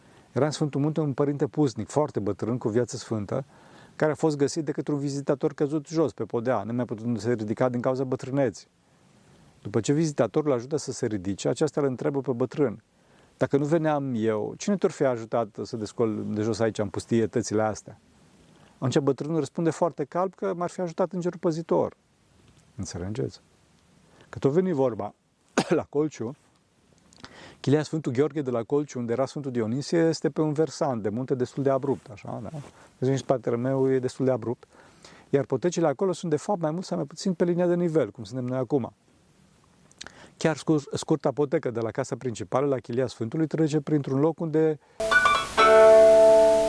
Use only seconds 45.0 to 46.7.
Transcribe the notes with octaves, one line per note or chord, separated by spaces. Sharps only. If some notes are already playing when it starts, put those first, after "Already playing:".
Already playing: A3 E4
D6 F#6
D6
C#6 E6
A3 D4 F#4 C#6 E6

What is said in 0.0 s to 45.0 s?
Era în Sfântul Munte un părinte pusnic, foarte bătrân, cu viață sfântă, care a fost găsit de către un vizitator căzut jos pe podea, nemai putând să se ridica din cauza bătrâneții. După ce vizitatorul ajută să se ridice, aceasta îl întreabă pe bătrân. Dacă nu veneam eu, cine te-ar fi ajutat să descol de jos aici, în pustietățile astea? Atunci bătrânul răspunde foarte calm că m-ar fi ajutat îngerul păzitor. Înțelegeți? Că tot veni vorba la Colciu, Chilia Sfântul Gheorghe de la Colciu, unde era Sfântul Dionisie, este pe un versant de munte destul de abrupt, așa, da? Deci în spatele meu e destul de abrupt. Iar potecile acolo sunt de fapt mai mult sau mai puțin pe linia de nivel, cum suntem noi acum. Chiar scurt, scurta potecă de la casa principală, la Chilia Sfântului, trece printr-un loc unde